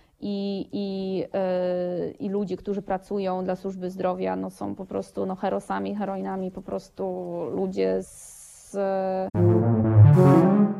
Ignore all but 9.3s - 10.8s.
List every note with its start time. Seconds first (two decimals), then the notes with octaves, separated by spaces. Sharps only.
9.35 G#2 F3
9.47 A2
9.62 A#2
9.74 A2
9.84 A2
9.95 G#2
10.04 D3
10.14 C#3 F#3
10.24 C#3
10.34 E3
10.45 G3
10.54 G#3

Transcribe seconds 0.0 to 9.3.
i, i, yy, i ludzie, którzy pracują dla służby zdrowia, no są po prostu no, herosami, heroinami, po prostu ludzie z, z